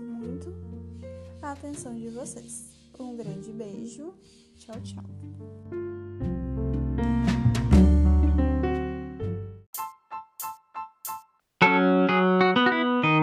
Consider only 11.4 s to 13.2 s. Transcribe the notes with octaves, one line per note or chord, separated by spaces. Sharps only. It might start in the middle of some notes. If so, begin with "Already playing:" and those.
F#3 C#4 A4
F#3 G#4
F#4
B3
F#4
E4
D#3 D#5